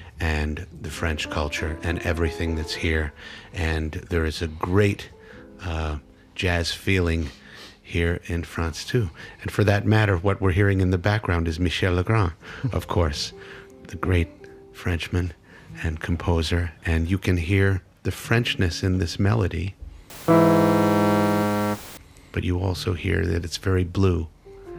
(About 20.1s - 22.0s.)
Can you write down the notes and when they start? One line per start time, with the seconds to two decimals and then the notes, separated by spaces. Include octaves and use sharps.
20.28 G#2 E3 E4